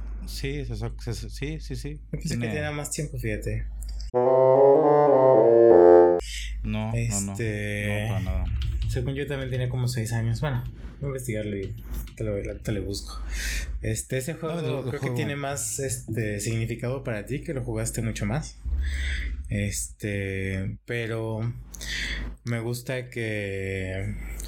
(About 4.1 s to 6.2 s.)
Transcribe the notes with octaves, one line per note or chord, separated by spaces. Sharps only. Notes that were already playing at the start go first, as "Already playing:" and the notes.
B2
C3
C#3
D#3
D3
C#3
C3
A2
A#2
F2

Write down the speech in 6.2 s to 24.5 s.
No, no, no. Este- No, para nada. Según yo también tenía como 6 años. Bueno, voy a investigarlo y te lo, te lo busco. Este, ese juego No, lo- lo creo juego. que tiene más este, significado para ti, que lo jugaste mucho más. Este, pero me gusta que,